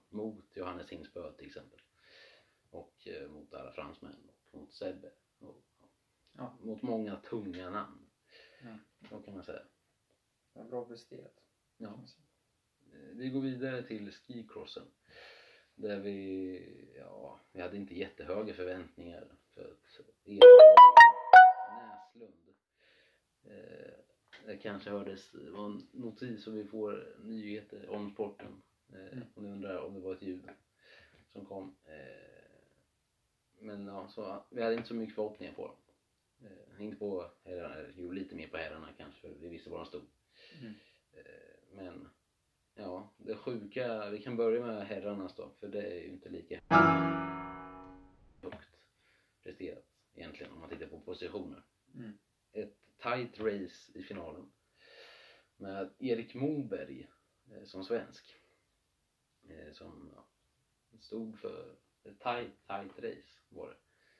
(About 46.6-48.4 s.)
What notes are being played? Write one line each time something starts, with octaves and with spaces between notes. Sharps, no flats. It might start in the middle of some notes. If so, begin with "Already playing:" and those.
F#2 E3 G#5 D6 E6 F6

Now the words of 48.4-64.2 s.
högt presterat egentligen om man tittar på positioner. Mm. Ett tight race i finalen med Erik Moberg eh, som svensk. Eh, som ja, stod för ett tight, tight race var det.